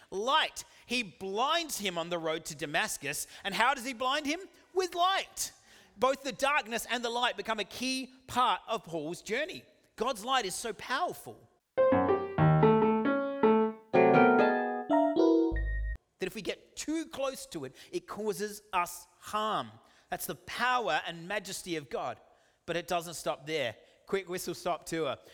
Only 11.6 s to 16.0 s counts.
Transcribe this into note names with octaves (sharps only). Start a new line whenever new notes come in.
C5
F#2
G4
D#2
A3
A3
C#4
A3
C3 F#3 A3
A3 B3 A#4 G5
G#4 D#5 A5
D4 E5 F5 A#5
E4 F#4 A#4 B4
G#1 A#6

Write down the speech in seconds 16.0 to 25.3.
that if we get too close to it, it causes us harm. That's the power and majesty of God. But it doesn't stop there quick whistle stop tour.